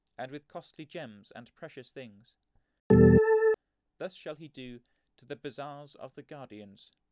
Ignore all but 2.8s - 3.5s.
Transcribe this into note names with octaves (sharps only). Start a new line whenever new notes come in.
E2 B2 G3 A4